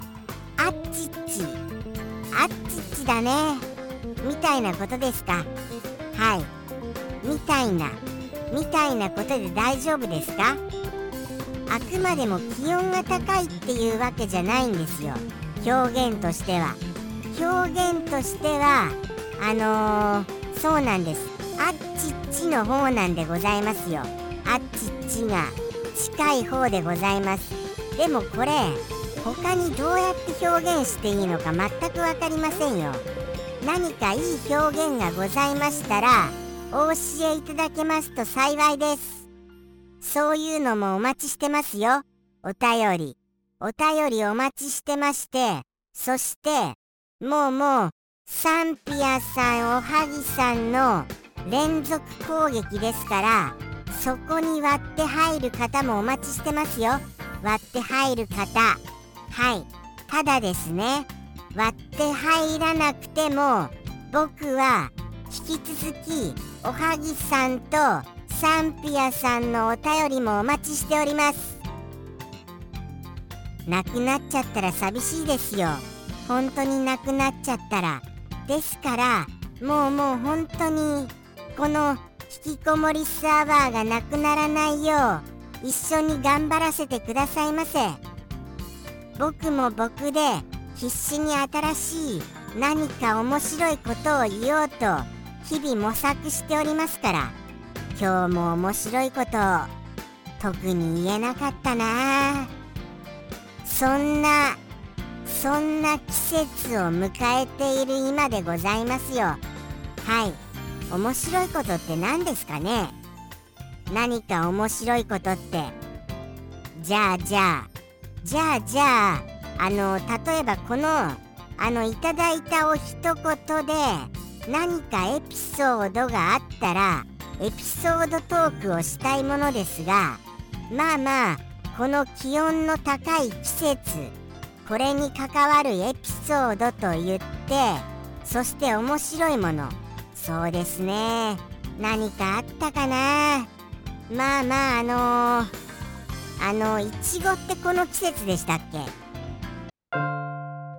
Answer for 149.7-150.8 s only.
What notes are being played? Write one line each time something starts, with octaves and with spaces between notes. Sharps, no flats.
D3 C5 F5